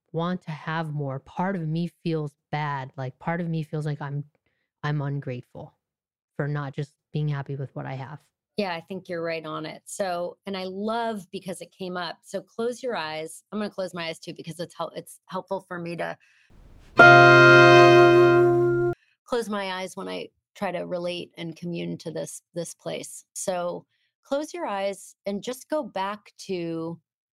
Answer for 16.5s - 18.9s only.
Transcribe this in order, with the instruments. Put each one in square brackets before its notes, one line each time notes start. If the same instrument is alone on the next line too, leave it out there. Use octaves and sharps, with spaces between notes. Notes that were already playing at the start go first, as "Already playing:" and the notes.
[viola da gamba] C3 C5 D#5 [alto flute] F4 [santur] F5